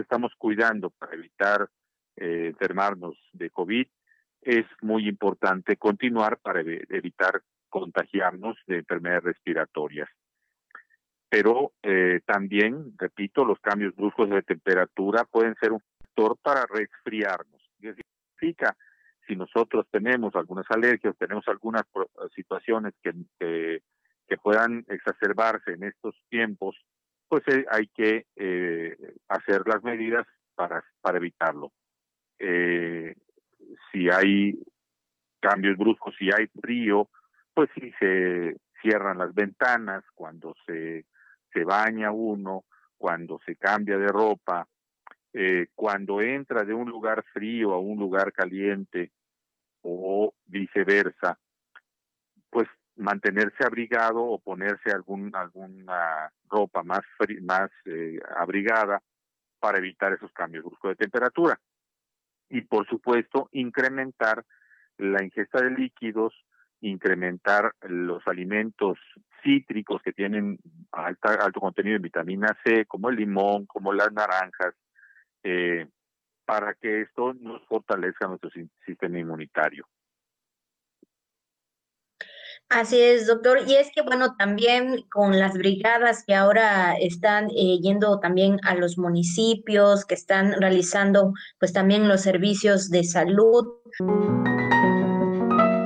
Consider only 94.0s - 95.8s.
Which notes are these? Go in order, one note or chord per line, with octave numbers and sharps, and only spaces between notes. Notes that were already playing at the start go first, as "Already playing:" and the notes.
Already playing: F#3
G#3
B2
B3 A#6
B6
B3
A#5 A#6
F#3
F#3
F#3
A#3
D#6
F#3 E5 E6